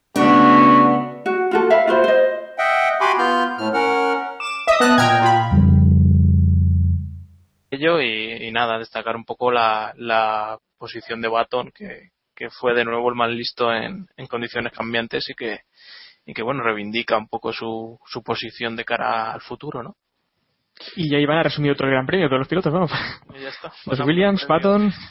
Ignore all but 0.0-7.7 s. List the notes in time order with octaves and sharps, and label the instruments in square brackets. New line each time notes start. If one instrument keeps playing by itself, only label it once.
[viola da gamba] C#3 A3 B3 [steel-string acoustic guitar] D4 [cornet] F#4
[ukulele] F#4
F4 F#4 A4
E5 F5 B5
F4 F#4 C5
C5 D#5
[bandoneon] D#5 E5 F#5 G5
F#4 G4 G#5 B5 C6 D6
B3 F4 F6 G6
A2 F6
C#4 A#4 F#5 F6
[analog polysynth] D6 E7
[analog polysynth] D#5 D#6 [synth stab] E5
[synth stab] B3 A5 F#6
[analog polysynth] A#2 G5 [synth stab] A#5 F6 G#6
[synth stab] F4 B5
[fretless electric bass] F2 C#3 G3